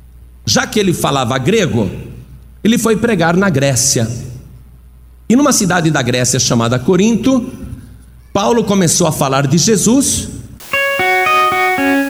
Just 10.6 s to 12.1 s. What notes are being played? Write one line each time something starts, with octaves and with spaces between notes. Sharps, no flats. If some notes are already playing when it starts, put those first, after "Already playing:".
C#5
F#4
D#5
F#4
C#4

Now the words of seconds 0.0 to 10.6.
já que ele falava grego, ele foi pregar na Grécia. E numa cidade da Grécia chamada Corinto, Paulo começou a falar de Jesus,